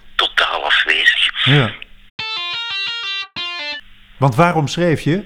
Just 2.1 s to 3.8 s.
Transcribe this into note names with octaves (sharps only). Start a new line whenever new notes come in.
A4
F4
A#4
G4
A#4
G4
F4
D4